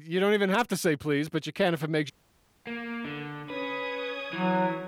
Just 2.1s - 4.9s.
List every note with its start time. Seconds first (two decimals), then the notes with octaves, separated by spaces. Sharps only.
2.67 A#3
3.05 D3
3.50 C#4 B4 D#6 G#6
4.33 E3 F#3